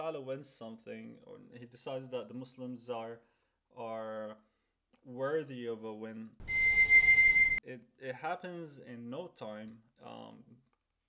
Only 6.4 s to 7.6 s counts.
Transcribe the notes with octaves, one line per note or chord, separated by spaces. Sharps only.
C7